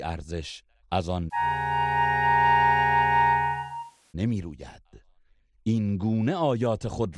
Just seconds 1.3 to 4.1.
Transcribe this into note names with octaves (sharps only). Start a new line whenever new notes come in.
D#2 C#3 F#5 G#5 A#5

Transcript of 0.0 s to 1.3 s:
ارزش از آن